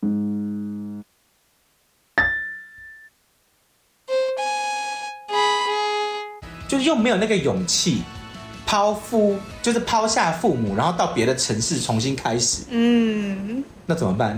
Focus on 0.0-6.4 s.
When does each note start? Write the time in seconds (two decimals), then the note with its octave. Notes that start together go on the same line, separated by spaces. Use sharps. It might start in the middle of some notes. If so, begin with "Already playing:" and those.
0.03 G#2
2.18 A6
4.09 C5
4.38 G#5
5.31 G#4 B5
5.67 G#4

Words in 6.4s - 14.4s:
就又没有那个勇气抛夫，就是抛下父母，然后到别的城市重新开始。嗯，那怎么办？